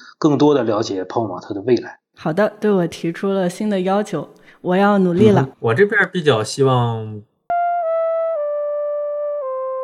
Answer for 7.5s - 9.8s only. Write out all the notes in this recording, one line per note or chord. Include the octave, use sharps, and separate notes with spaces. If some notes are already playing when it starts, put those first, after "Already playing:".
Already playing: F5
E5
D5
C5